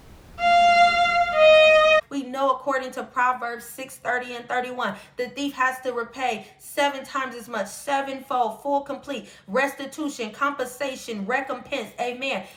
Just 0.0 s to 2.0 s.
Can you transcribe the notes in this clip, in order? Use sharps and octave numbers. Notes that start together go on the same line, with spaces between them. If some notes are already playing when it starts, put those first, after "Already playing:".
F5
D#5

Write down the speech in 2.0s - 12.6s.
We know according to Proverbs 6 30 and 31, the thief has to repay seven times as much, sevenfold, full complete restitution, compensation, recompense. Amen.